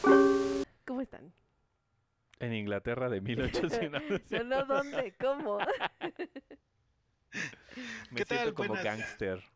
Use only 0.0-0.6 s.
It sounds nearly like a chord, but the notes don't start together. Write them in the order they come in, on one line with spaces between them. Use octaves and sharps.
G#4 C#4 G4 C#5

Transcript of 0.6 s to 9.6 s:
¿cómo están? en Inglaterra de 1800. No, no, ¿dónde? ¿Cómo? Me ¿Qué tal? como Buenas- gángster.